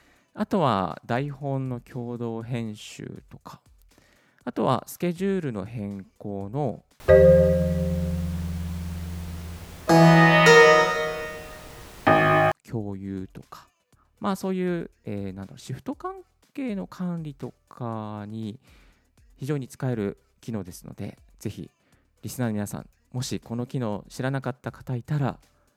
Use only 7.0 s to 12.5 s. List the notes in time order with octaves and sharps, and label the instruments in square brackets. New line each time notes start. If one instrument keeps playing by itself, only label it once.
[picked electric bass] E2 D#3 F3 [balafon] G4 C5 D#5
[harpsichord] E3 [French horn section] F#3 B3 D#5
[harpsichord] A#4
[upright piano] G#1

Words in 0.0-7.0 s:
あとは台本の共同編集とか、あとはスケジュールの変更の